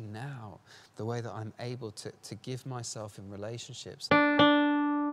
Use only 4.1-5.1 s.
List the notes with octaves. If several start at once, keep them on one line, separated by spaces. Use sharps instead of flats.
D4
D4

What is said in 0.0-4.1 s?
now the way that I'm able to, to give myself in relationships